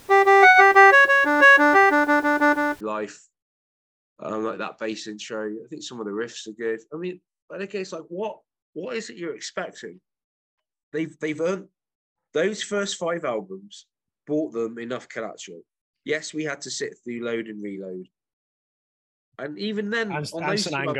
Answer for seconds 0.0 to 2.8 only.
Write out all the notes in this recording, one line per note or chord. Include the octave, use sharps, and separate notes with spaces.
G4
G4
F#5
G4
G4
C#5
C#5
D4
C#5
D4
G4
D4
D4
D4
D4
D4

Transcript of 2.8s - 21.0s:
life. Um, like that bass intro. I think some of the riffs are good. I mean, but okay, it's like what what is it you're expecting? They've they've earned those first five albums bought them enough collateral. Yes, we had to sit through load and reload. And even then, And, on and those St. Anger